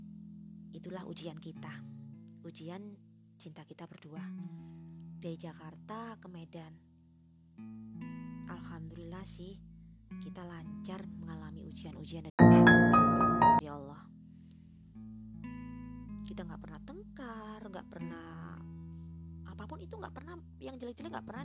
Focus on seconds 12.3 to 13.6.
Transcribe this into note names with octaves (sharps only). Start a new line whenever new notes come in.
A#1 A#2 F3 A#6
G#6
D#6
D#6
A#5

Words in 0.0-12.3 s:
itulah ujian kita. Ujian cinta kita berdua. Dari Jakarta ke Medan. Alhamdulillah sih kita lancar mengalami ujian-ujian